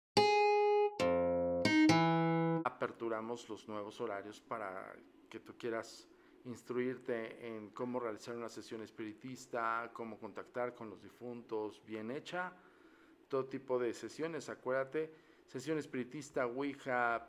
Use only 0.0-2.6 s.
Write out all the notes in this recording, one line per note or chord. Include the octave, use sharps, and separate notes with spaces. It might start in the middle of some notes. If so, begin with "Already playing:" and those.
G#4
F2
D#4
E3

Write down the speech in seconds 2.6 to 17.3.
aperturamos los nuevos horarios para que tú quieras instruirte en cómo realizar una sesión espiritista, cómo contactar con los difuntos, bien hecha, todo tipo de sesiones, acuérdate, sesión espiritista, Ouija,